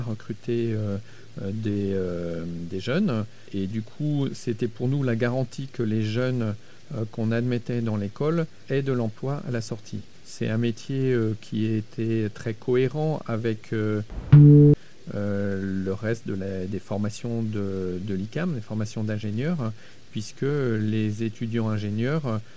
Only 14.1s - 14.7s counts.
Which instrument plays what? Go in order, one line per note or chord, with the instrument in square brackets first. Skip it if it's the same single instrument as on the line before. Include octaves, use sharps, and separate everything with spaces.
[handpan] D3